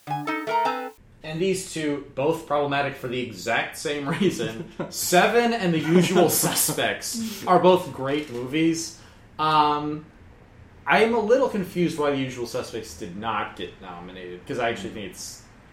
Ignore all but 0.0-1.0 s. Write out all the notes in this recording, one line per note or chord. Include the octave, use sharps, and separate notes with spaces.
D3 G#5
D#4 A4
A3 A#4 A#5
C4 A4 B4 G#5 A#5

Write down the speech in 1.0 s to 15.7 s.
and these two both problematic for the exact same reason. Seven and The Usual Suspects are both great movies. Um, I am a little confused why The Usual Suspects did not get nominated because I actually think it's